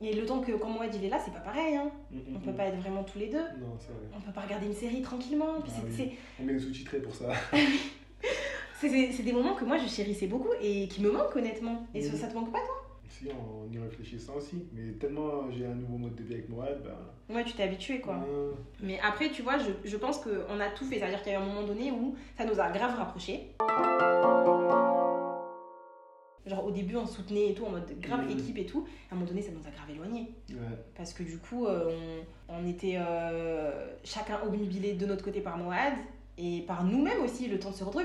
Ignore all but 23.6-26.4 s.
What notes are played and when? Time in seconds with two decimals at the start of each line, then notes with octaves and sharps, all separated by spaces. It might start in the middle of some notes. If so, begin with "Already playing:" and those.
Already playing: A3 D5
23.68 E5
23.76 C4 F4
23.84 E5
23.99 F3 F5
24.22 A#3 C#4
24.46 F3
24.69 A#3 C#4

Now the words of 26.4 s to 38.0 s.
Genre, au début, on se soutenait et tout, en mode grave équipe et tout. À un moment donné, ça nous a grave éloignés. ouais. Parce que du coup, euh, on, on était euh, chacun obnubilé de notre côté par Moad et par nous-mêmes aussi, le temps de se retrouver.